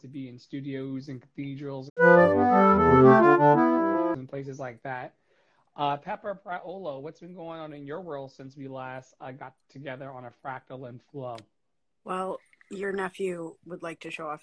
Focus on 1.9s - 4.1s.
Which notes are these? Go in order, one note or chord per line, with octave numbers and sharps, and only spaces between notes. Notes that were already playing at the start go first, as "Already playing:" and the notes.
F3 B4
G2 D5
B3
G3 A4
E2
A4
C3
A3 G4
D3 F4
D3 D4
B3 E4
G2
F3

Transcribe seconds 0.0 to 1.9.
to be in studios and cathedrals